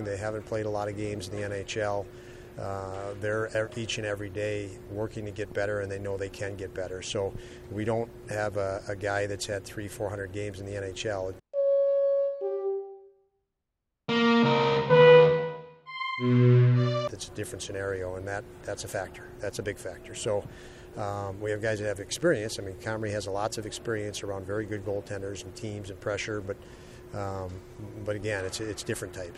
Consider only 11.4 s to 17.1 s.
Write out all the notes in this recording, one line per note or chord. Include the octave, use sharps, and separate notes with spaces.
C#5
G4
A#3
C#2 A#4
D#2 B4
C6
B2
D5